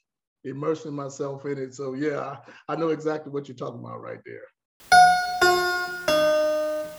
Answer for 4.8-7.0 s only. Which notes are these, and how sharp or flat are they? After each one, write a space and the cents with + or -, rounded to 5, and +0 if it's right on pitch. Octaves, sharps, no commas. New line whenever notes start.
F#5 -35
F4 +45
D#4 -30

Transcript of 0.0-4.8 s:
immersing myself in it. So yeah, I, I know exactly what you're talking about right there.